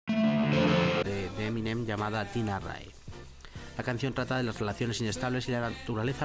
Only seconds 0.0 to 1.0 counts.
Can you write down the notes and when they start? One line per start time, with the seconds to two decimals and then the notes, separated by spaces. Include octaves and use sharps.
0.09 A3
0.23 D3
0.38 D3
0.52 F3 A4 C5
0.67 A3 A4 C5
0.82 D3